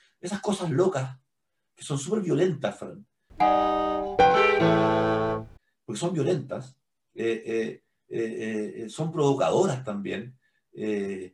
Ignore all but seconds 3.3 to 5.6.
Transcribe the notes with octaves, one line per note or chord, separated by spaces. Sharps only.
G3 D#4 F#5 G#5
F2 B4 G5
G#3 G4 A4
A2 E3 A3